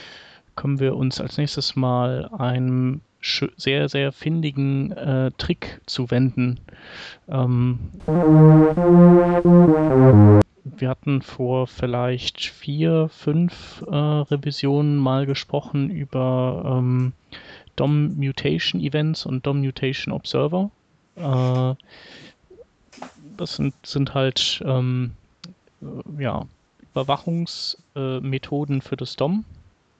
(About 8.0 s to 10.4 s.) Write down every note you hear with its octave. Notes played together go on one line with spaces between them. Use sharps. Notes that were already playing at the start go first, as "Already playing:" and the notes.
D#3
F3
D#3
F3
F3
D#3
C3
G#2